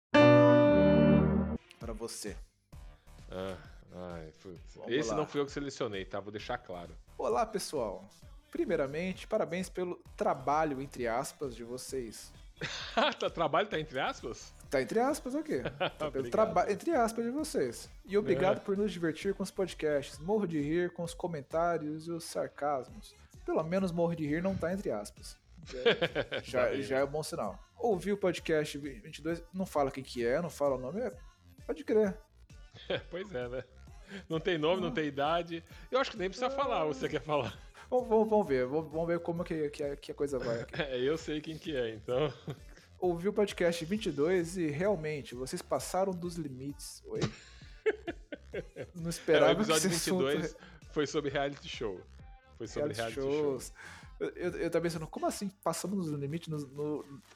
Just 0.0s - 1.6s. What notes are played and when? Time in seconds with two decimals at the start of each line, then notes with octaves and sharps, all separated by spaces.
0.14 B2 B3 D4
0.68 D#2 G3